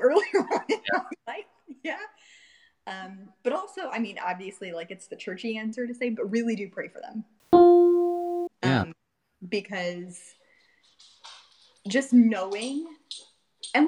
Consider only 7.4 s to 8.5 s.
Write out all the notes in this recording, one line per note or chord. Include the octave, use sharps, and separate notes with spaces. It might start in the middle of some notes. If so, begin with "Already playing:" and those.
F4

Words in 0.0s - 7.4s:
earlier on life. Yeah. Um, but also, I mean, obviously, like it's the churchy answer to say, but really do pray for them.